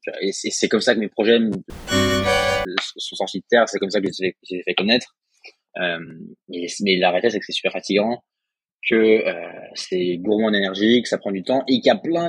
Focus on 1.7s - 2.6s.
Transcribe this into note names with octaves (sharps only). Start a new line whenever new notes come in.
G2 C4 F#4 D5 C#6 F#6
B4 C#5 D5 F#5 G5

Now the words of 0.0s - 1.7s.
Et c'est comme ça que mes projets